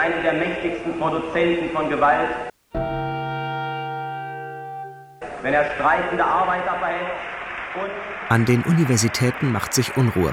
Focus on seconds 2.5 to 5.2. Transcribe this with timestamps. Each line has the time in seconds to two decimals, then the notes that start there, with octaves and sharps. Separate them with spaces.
2.75 C#3 A#3 E4 G4 A#4 E5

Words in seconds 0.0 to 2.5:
einem der mächtigsten Produzenten von Gewalt,